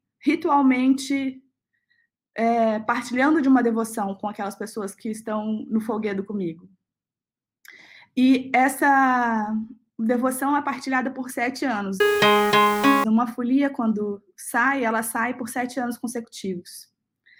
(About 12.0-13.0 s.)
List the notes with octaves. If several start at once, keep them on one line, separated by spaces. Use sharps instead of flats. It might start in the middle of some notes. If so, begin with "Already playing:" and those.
Already playing: G#4
G#3
G#3
C#4